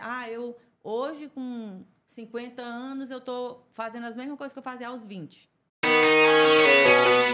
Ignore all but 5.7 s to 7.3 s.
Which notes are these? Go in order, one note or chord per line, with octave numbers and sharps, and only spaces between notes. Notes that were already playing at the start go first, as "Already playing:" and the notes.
D#3 B3
D#4
C#4
C#4
C#4
C#3 B3
B2 C#4
B2 B3